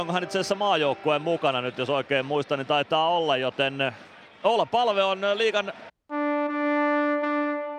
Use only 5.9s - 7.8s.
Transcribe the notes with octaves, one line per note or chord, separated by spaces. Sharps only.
D4
D4
D4